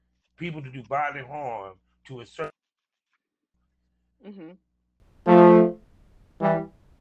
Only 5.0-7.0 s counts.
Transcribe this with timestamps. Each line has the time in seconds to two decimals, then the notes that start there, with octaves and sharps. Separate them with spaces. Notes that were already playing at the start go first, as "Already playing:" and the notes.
5.26 F3 A3
6.41 E3 G3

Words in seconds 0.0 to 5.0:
people to do bodily harm to a certain, hmm